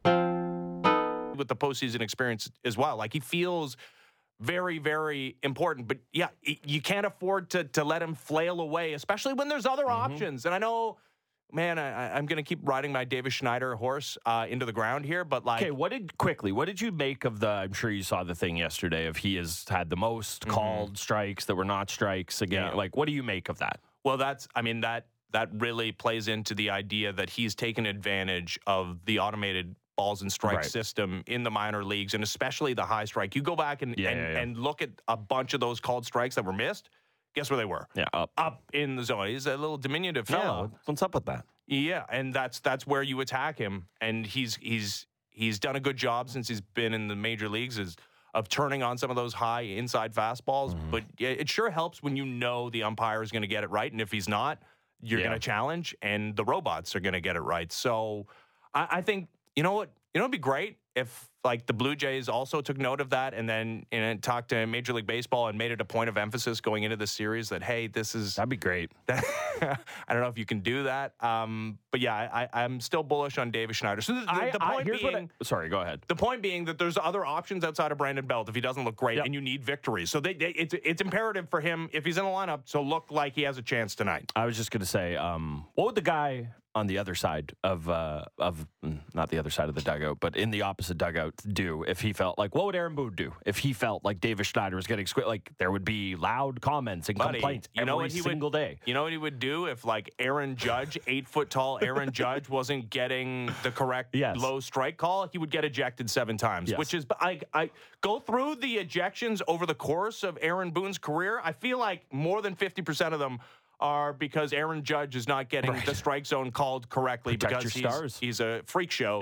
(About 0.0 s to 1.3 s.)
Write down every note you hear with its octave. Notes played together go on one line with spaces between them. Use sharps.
F3 C4 F4
B3 D#4 A4 B4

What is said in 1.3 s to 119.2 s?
with the postseason experience as well. Like he feels very, very important. But yeah, you can't afford to to let him flail away, especially when there's other options. And I know, man, I, I'm going to keep riding my Davis Schneider horse uh, into the ground here, but like, Okay, what did quickly? What did you make of the? I'm sure you saw the thing yesterday of he has had the most called strikes that were not strikes again. Mm-hmm. Yeah. Like, what do you make of that? Well, that's, I mean, that that really plays into the idea that he's taken advantage of the automated balls and strike Right. system in the minor leagues and especially the high strike. You go back and, Yeah, and, yeah, yeah. and look at a bunch of those called strikes that were missed. Guess where they were? Yeah, up. Up in the zone. He's a little diminutive fellow. What's up with that? Yeah, and that's that's where you attack him, and he's he's he's done a good job since he's been in the major leagues is of turning on some of those high inside fastballs. Mm-hmm. But yeah, it sure helps when you know the umpire is going to get it right, and if he's not, you're going to challenge, and the robots are going to get it right. So I, I think you know what you know it'd be great if like the Blue Jays also took note of that and then know, talked to Major League Baseball and made it a point of emphasis going into the series that hey, this is That'd be great. I don't know if you can do that. Um, but yeah, I, I'm still bullish on Davis Schneider. So the, the, I, the I- point here's what being. I- sorry, go ahead. the point being that there's other options outside of Brandon Belt if he doesn't look great, Yep. and you need victories. So they, they, it's it's imperative for him if he's in the lineup to look like he has a chance tonight. I was just going to say, um, what would the guy on the other side of uh, of mm, not the other side of the dugout, but in the opposite dugout do if he felt like what would Aaron Boone do if he felt like Davis Schneider was getting squid? Like there would be loud comments and Buddy, complaints you every know what he single would, day. You know what he would do if like Aaron Judge, eight foot tall Aaron Judge, wasn't getting the correct Yes. low strike call? He would get ejected seven times. Yes. Which is I I go through the ejections over the course of Aaron Boone's career. I feel like more than fifty percent of them are because Aaron Judge is not getting Right. the strike zone called correctly Protect because he's, he's a freak show.